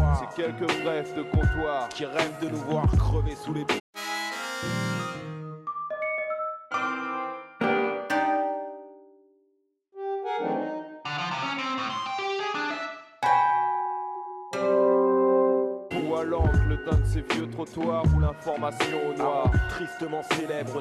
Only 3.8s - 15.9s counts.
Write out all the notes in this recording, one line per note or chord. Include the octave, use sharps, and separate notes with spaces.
G#3 E4 G#5
A#3 C4
A#2 D#3 F3 G3
D#6
D#3
D6
D#5
C#7
D#5
E6
D#3 E3 C4 D6 F6
G#2 D3 A#3 B3 D4 G4
D4 D#4 G4 D5
G4
G#4 A#4 F#5 G#5
E3 F#3 A3 C4 D4 D#4
D#4
D3
F3
C3
C#4
C4
A2
C6
G5
G4
G#4
D4
E5
F#4 G5 G#5 B5
F#3 G3 C4 C5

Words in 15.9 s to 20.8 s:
Ou à l'angle d'un de ces vieux trottoirs où l'information au noir Ah, tristement célèbre